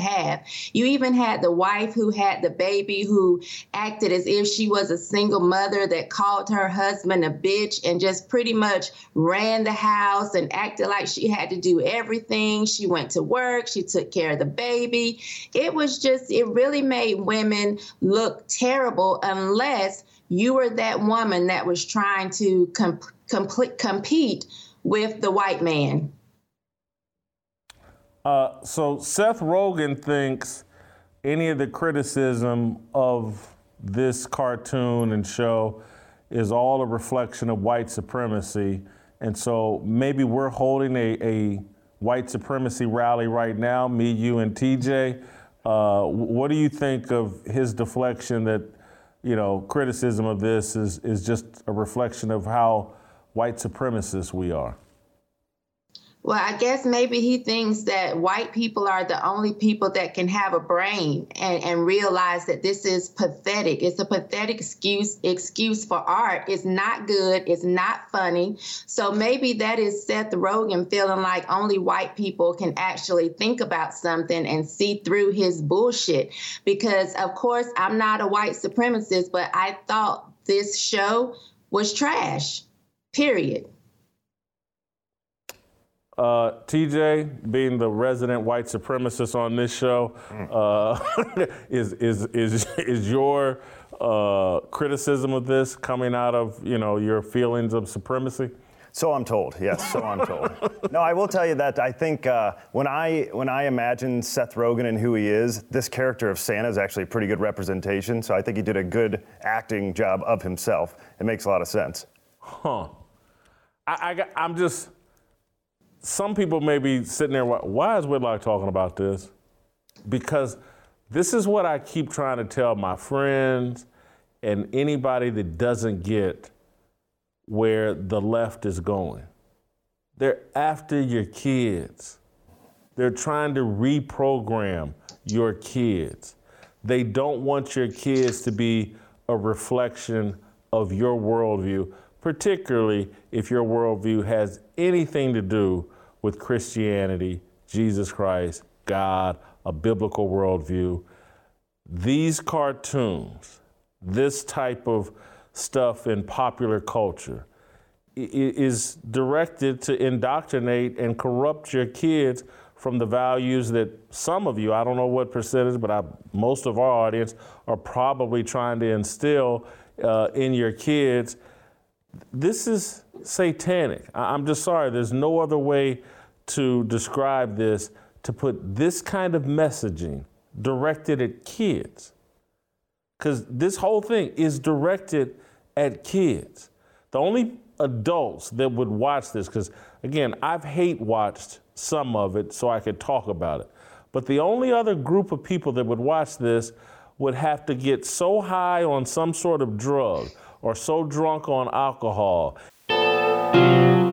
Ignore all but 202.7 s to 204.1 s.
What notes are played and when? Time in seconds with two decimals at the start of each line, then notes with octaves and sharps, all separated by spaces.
202.90 A#2 F3 B3 A4
203.54 C3 F#3 F4